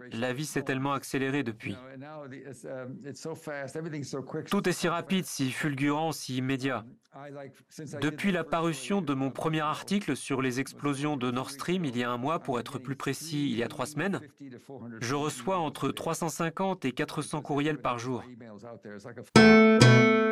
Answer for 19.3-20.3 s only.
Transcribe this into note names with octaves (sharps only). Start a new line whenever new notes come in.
E2 A3
B2 A3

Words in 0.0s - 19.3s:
La vie s'est tellement accélérée depuis. Tout est si rapide, si fulgurant, si immédiat. Depuis la parution de mon premier article sur les explosions de Nord Stream il y a un mois, pour être plus précis, il y a trois semaines, je reçois entre 350 et 400 courriels par jour.